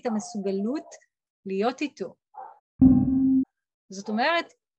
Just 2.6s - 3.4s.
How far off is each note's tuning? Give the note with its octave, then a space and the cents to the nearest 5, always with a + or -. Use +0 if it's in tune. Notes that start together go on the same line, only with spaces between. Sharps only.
C4 +15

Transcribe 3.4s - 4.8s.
זאת אומרת,